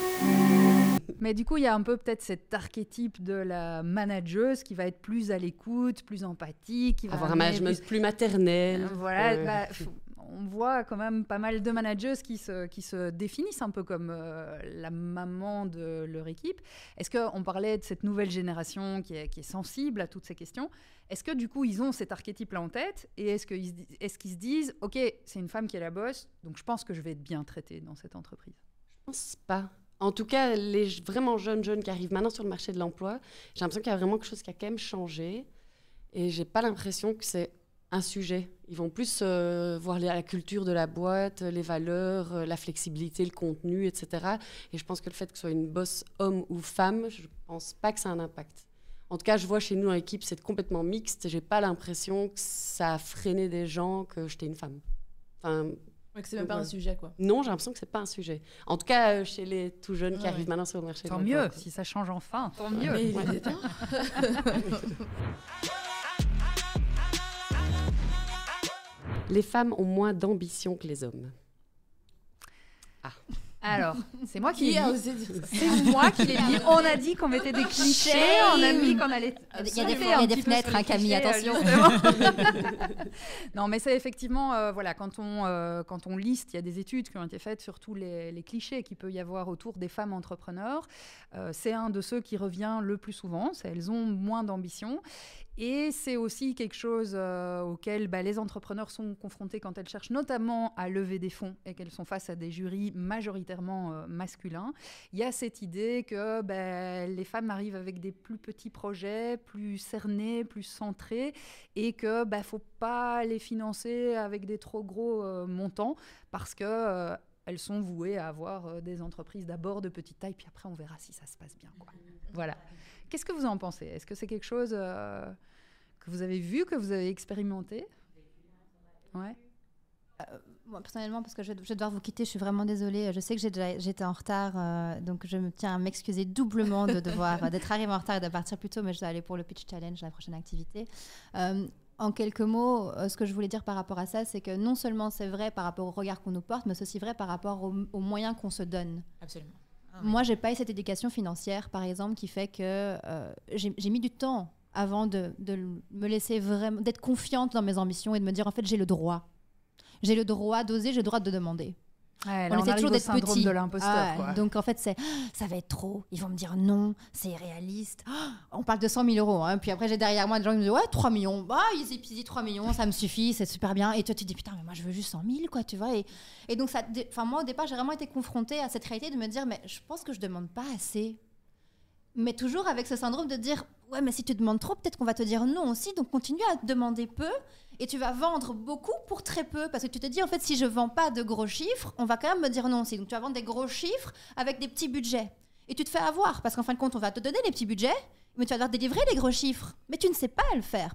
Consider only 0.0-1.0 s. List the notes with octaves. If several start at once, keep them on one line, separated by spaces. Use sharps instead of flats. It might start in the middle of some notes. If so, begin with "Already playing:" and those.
Already playing: F#4
D3 G3 C4